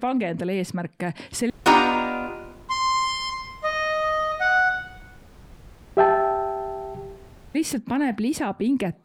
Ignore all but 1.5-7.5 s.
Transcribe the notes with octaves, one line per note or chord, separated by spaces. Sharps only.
B3 D4 F4 G4 D#5 A#5
C6
D#5
F#5
G4 E5 G5 A5